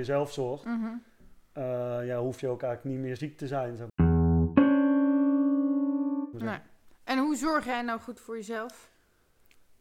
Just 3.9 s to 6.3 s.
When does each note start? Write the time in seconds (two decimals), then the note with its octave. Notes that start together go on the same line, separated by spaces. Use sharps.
4.00 E2
4.57 C#4 D4 C5